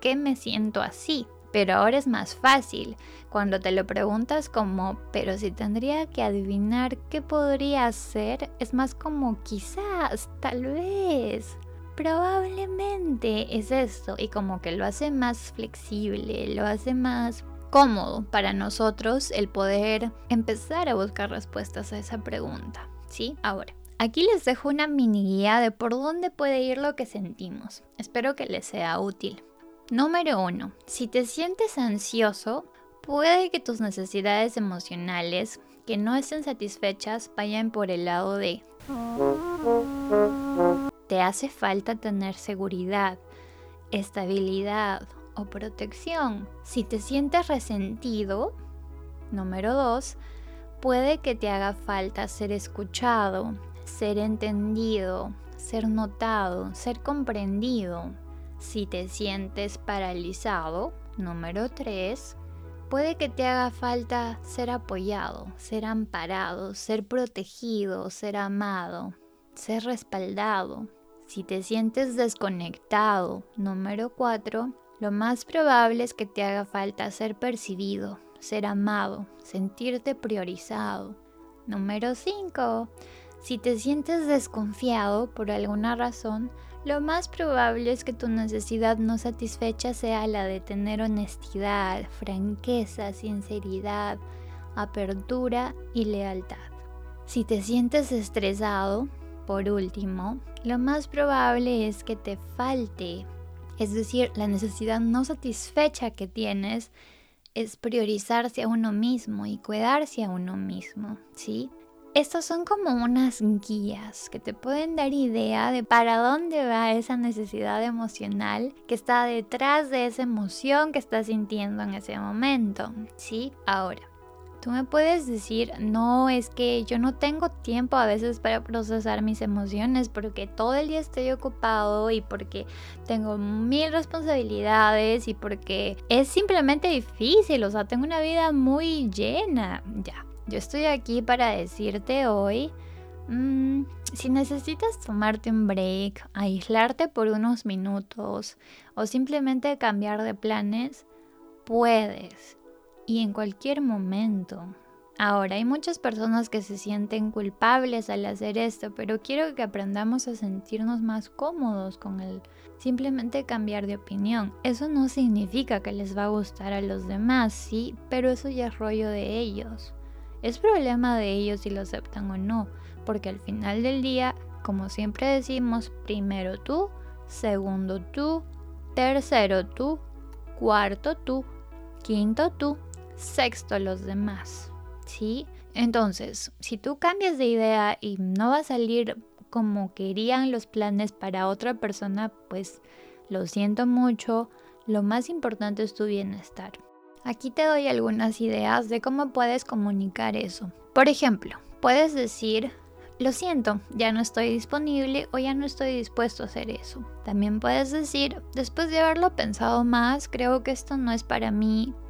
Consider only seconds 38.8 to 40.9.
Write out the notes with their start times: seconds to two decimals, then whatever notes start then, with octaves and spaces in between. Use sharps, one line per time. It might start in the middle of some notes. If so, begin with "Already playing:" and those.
38.88 C#4
38.95 A#3
39.18 C#3 F4
39.30 D#4
39.42 F4
39.58 D#4
39.65 A#3 C#4
40.11 G#3
40.57 F3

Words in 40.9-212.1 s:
te hace falta tener seguridad, estabilidad o protección. Si te sientes resentido, número 2, puede que te haga falta ser escuchado, ser entendido, ser notado, ser comprendido. Si te sientes paralizado, Número 3. Puede que te haga falta ser apoyado, ser amparado, ser protegido, ser amado, ser respaldado. Si te sientes desconectado, número 4, lo más probable es que te haga falta ser percibido, ser amado, sentirte priorizado. Número 5. Si te sientes desconfiado por alguna razón, lo más probable es que tu necesidad no satisfecha sea la de tener honestidad, franqueza, sinceridad, apertura y lealtad. Si te sientes estresado, por último, lo más probable es que te falte, es decir, la necesidad no satisfecha que tienes es priorizarse a uno mismo y cuidarse a uno mismo, ¿sí? Estos son como unas guías que te pueden dar idea de para dónde va esa necesidad emocional que está detrás de esa emoción que estás sintiendo en ese momento, ¿sí? Ahora, tú me puedes decir, no, es que yo no tengo tiempo a veces para procesar mis emociones porque todo el día estoy ocupado y porque tengo mil responsabilidades y porque es simplemente difícil, o sea, tengo una vida muy llena, ya. Yo estoy aquí para decirte hoy, mm, si necesitas tomarte un break, aislarte por unos minutos o simplemente cambiar de planes, puedes y en cualquier momento. Ahora, hay muchas personas que se sienten culpables al hacer esto, pero quiero que aprendamos a sentirnos más cómodos con el simplemente cambiar de opinión. Eso no significa que les va a gustar a los demás, sí, pero eso ya es rollo de ellos. Es problema de ellos si lo aceptan o no, porque al final del día, como siempre decimos, primero tú, segundo tú, tercero tú, cuarto tú, quinto tú, sexto los demás. ¿Sí? Entonces, si tú cambias de idea y no va a salir como querían los planes para otra persona, pues lo siento mucho, lo más importante es tu bienestar. Aquí te doy algunas ideas de cómo puedes comunicar eso. Por ejemplo, puedes decir, lo siento, ya no estoy disponible o ya no estoy dispuesto a hacer eso. También puedes decir, después de haberlo pensado más, creo que esto no es para mí,